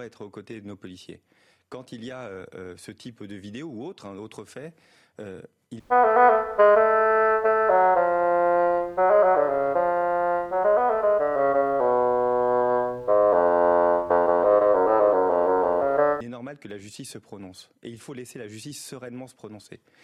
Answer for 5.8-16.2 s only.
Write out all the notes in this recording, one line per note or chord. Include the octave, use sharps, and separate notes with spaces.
B3
A3
B3
A3
G#3
A3
A3
F#3
F3
F#3
G#3
F#3
D3
C#3
F3
F#3
G#3
B3
A3
G#3
D3
C#3
C#3
B2
G#2
F2
F2
F2
G#2
G#2
F#2
A2
G#2
F#2
F2
F#2
F2
C#3
D3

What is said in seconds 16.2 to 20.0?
est normal que la justice se prononce. Et il faut laisser la justice sereinement se prononcer.